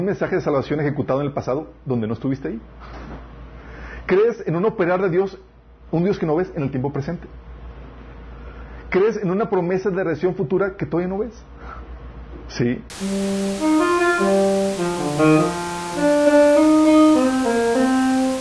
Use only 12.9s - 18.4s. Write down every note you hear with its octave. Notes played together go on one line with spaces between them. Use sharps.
G3
D#4
F4
F4
G3
F3
D3
D#3
F3
D4
D4
D#4
D#4
C4
A#3
C4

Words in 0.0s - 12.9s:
un mensaje de salvación ejecutado en el pasado donde no estuviste ahí? ¿Crees en un operar de Dios, un Dios que no ves en el tiempo presente? ¿Crees en una promesa de redención futura que todavía no ves? Sí.